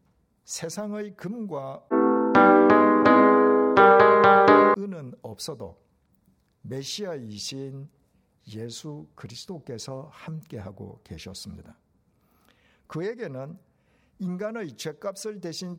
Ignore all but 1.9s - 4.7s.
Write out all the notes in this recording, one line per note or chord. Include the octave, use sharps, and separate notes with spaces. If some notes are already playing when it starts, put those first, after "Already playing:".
Already playing: A3 C4 E4 G4 B4
G3 B3 D#4 G4 B4
G#3
G#3 C4 E4 G#4 B4 D5
G3 G4 A#4 D5
G#3
G3
G#3 D4 G4 B4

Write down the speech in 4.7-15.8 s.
은은 없어도 메시아이신 예수 그리스도께서 함께하고 계셨습니다. 그에게는 인간의 죄값을 대신